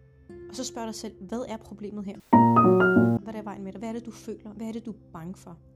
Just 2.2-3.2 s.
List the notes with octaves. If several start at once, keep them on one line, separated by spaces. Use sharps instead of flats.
A#2 A#5
D#6
F#3
F6
A#2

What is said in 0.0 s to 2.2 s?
og så spørg dig selv, hvad er problemet her?